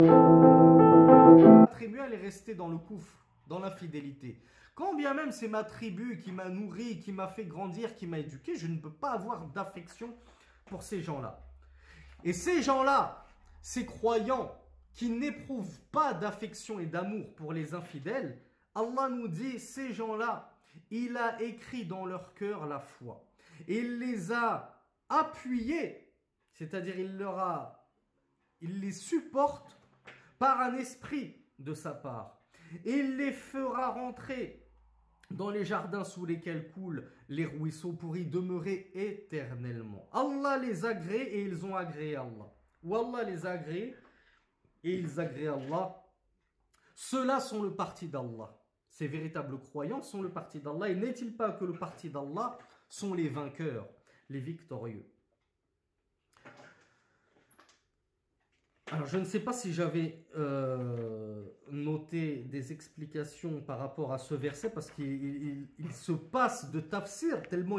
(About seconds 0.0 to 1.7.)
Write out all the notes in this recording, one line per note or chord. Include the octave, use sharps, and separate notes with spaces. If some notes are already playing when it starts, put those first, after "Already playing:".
Already playing: E3
C4 A4
E3
C4 A4
E3
C4 A4
E3
C4 A4
E3
A3 C4 G4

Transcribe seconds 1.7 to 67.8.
tribu, elle est restée dans le couf, dans l'infidélité. Quand bien même c'est ma tribu qui m'a nourri, qui m'a fait grandir, qui m'a éduqué, je ne peux pas avoir d'affection pour ces gens-là. Et ces gens-là, ces croyants qui n'éprouvent pas d'affection et d'amour pour les infidèles, Allah nous dit, ces gens-là, il a écrit dans leur cœur la foi. Il les a appuyés, c'est-à-dire il leur a, il les supporte par un esprit de sa part. Et il les fera rentrer dans les jardins sous lesquels coulent les ruisseaux pour y demeurer éternellement. Allah les agrée et ils ont agréé Allah. Ou Allah les agrée et ils agréent Allah. Ceux-là sont le parti d'Allah. ces véritables croyants sont le parti d'Allah Et n'est-il pas que le parti d'Allah sont les vainqueurs, les victorieux? Alors, je ne sais pas si j'avais euh, noté des explications par rapport à ce verset, parce qu'il se passe de tafsir tellement